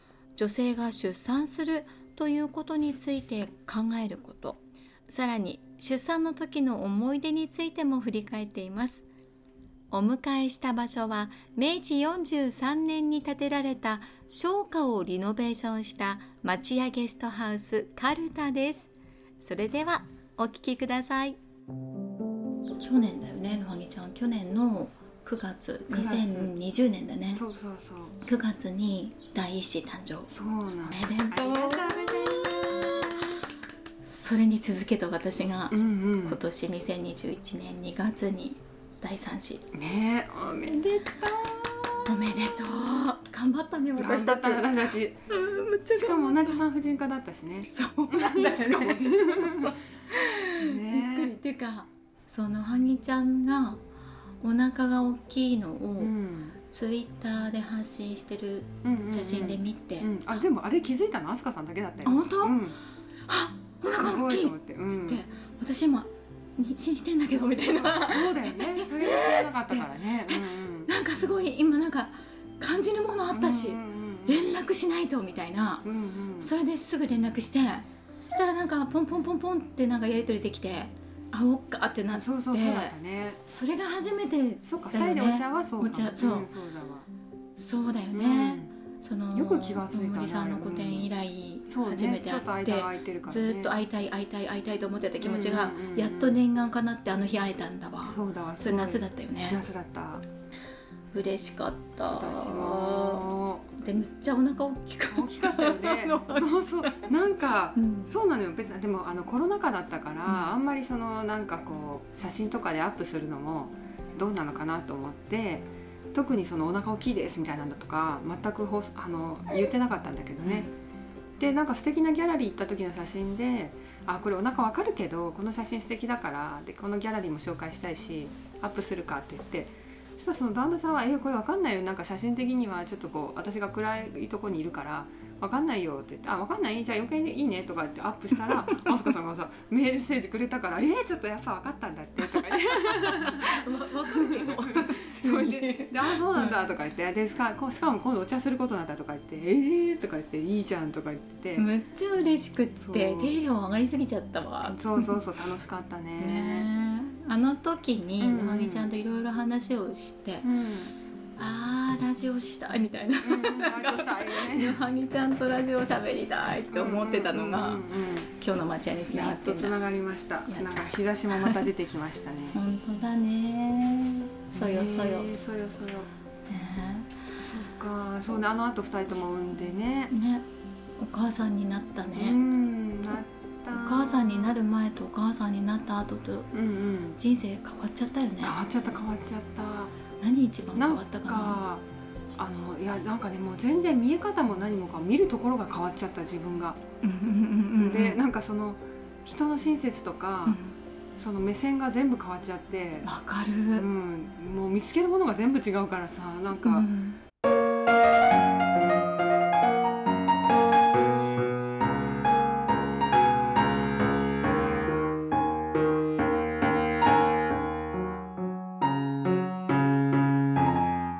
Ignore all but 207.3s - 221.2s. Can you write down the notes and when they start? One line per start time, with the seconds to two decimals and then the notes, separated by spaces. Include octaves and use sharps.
207.44 A#3 C#5
207.87 A#3 F5
208.03 D#5
208.13 F5
208.22 F#5
208.31 F#2 G#5
208.60 F5
208.75 F3
208.81 F5
208.89 D#5
209.18 F3 F5
209.30 D#5
209.41 F5
209.53 G#5
209.62 A#3 F#5
209.84 A#5
210.06 F#2 A#5
210.28 A#5
210.44 A#5
210.49 A#3 G#5
210.72 G#5
210.94 B2
211.37 B2
211.81 C#2 A#5
212.25 A#3 G#5
212.68 C#2 A#5
213.01 A#5
213.12 B2 G#5
213.56 C#2 A#5
214.00 C#2
214.44 D#2
214.88 D#3
215.32 D#2 G#5
215.75 D#3
216.19 D#2
216.62 D#2
217.02 A#5
217.06 D#2 G#5
217.50 D#2
217.93 F#3
218.37 F#3
218.81 C#3 A#5
219.25 F#3
219.69 C#3
220.13 C#3
220.56 F2 G#5
220.66 A#5
220.76 G#5